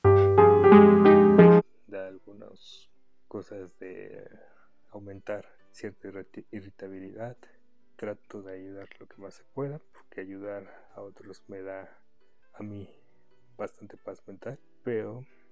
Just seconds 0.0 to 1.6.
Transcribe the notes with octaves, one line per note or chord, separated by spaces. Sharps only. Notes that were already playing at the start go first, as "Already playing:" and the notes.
G2 G4
F3 G#4
G4
G#3 G#4
D#4 G4
F3 G#3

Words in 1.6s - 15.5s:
da algunas cosas de aumentar cierta irritabilidad. Trato de ayudar lo que más se pueda, porque ayudar a otros me da a mí bastante paz mental, pero